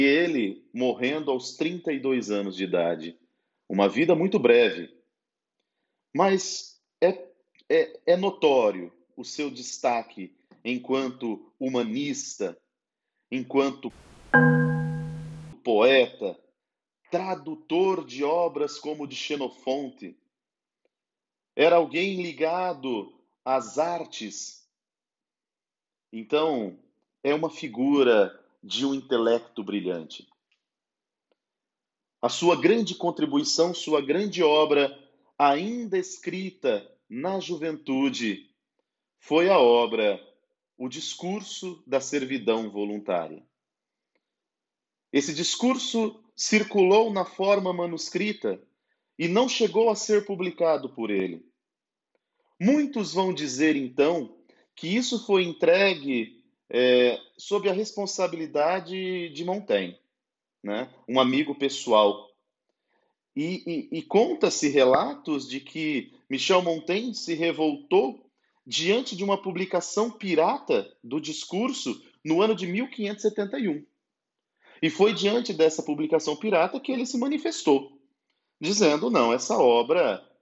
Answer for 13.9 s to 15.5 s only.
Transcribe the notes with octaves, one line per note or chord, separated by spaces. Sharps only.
D#3 B3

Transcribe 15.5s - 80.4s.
poeta, tradutor de obras como de Xenofonte. Era alguém ligado às artes. Então, é uma figura de um intelecto brilhante. A sua grande contribuição, sua grande obra, ainda escrita na juventude, foi a obra O Discurso da Servidão Voluntária. Esse discurso circulou na forma manuscrita e não chegou a ser publicado por ele. Muitos vão dizer, então, que isso foi entregue é, sob a responsabilidade de Montaigne, né? um amigo pessoal. E, e, e conta-se relatos de que Michel Montaigne se revoltou diante de uma publicação pirata do discurso no ano de 1571. E foi diante dessa publicação pirata que ele se manifestou, dizendo: não, essa obra